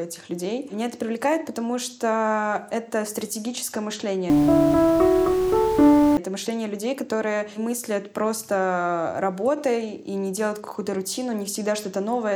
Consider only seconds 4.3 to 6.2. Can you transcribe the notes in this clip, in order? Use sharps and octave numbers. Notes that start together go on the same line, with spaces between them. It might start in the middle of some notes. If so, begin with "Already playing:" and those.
Already playing: D3
E4
E4
F#4
F#4
A4
D4